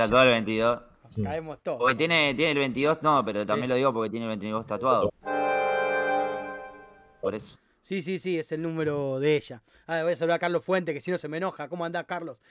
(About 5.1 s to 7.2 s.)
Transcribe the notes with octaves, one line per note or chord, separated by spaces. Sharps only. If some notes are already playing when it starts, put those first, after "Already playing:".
G2 D3 G#3 C5 G5